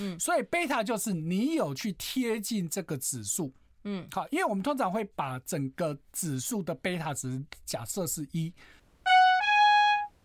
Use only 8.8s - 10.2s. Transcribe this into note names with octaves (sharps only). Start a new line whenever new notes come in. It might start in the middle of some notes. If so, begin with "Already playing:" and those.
F#5
G#5